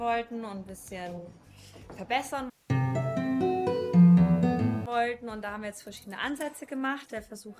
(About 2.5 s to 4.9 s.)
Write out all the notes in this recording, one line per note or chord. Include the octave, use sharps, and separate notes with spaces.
C3
E5
C4
F#4
B4
F3
E2
B3
A2